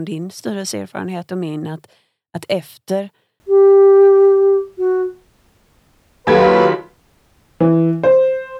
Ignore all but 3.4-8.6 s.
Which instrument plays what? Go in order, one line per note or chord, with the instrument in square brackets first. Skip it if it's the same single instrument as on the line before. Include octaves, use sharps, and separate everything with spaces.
[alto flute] G4
F#4
[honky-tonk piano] D#2 A4 G#6 [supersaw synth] F#3 F4 B5 [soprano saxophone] B4
[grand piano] E3
C5